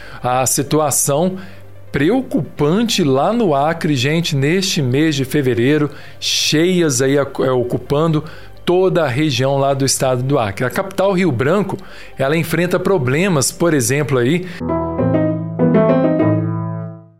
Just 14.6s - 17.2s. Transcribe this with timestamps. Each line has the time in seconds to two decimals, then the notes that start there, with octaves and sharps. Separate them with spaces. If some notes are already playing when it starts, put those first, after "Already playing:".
Already playing: E2 B2
14.69 E4
14.98 A2 E3 C4
15.14 D#4
15.59 G2 E3 B3
15.74 A3
15.89 C4
16.04 D#4
16.19 A2 E3 D#4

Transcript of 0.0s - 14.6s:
a situação preocupante lá no Acre, gente, neste mês de fevereiro, cheias aí é, ocupando toda a região lá do estado do Acre. A capital Rio Branco, ela enfrenta problemas, por exemplo, aí